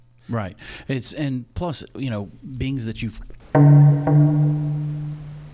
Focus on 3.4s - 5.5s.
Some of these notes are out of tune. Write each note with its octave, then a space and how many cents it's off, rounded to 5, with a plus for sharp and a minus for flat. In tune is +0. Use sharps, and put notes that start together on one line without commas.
D3 -20
D3 +25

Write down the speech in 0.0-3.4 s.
Right. It's and plus, you know, being that you've